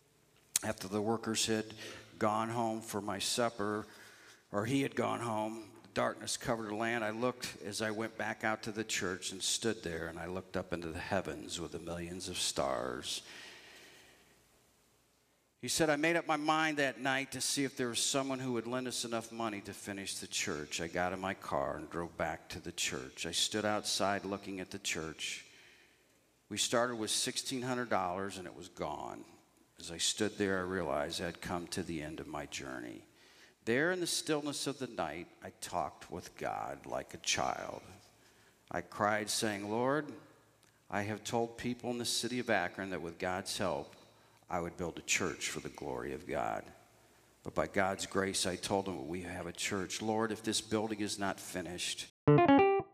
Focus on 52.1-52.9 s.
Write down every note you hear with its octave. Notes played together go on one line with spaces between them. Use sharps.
D3
F4
C#4
G4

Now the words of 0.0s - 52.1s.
After the workers had gone home for my supper, or he had gone home, darkness covered the land. I looked as I went back out to the church and stood there, and I looked up into the heavens with the millions of stars he said, I made up my mind that night to see if there was someone who would lend us enough money to finish the church. I got in my car and drove back to the church. I stood outside looking at the church. We started with $1,600 and it was gone. As I stood there, I realized I had come to the end of my journey. There in the stillness of the night, I talked with God like a child. I cried, saying, Lord, I have told people in the city of Akron that with God's help, I would build a church for the glory of God. But by God's grace, I told them we have a church. Lord, if this building is not finished,